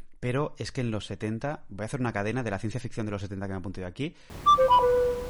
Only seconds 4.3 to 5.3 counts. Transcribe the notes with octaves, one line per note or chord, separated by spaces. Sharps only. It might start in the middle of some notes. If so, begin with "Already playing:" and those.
D6
C5
B5
B4